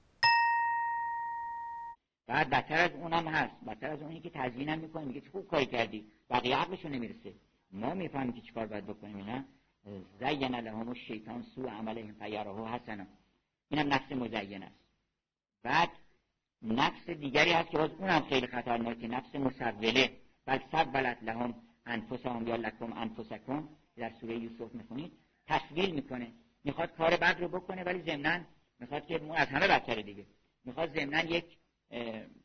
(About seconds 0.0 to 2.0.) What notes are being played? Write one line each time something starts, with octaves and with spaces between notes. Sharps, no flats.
A#5 A#6